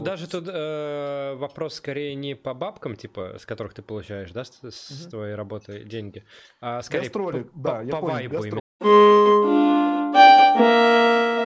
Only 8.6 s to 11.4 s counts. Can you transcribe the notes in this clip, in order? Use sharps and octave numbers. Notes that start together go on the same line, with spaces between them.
G#3 C6
D4 F4
D5 G5
A#3 E5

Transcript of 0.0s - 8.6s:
даже тут э, вопрос скорее не по бабкам, типа, с которых ты получаешь, да, с, с угу. твоей работы деньги, а скорее гастроли, по, да, по, по понял, вайбу, гастроли.